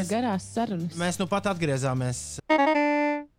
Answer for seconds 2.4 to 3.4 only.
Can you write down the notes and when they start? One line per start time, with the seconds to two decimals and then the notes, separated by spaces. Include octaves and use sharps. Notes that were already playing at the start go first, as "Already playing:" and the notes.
2.50 D#4
2.58 C#4
2.66 D#4
2.75 D4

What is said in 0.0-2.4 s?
Mēs- garās sarunas. Mēs nu pat atgriezāmies,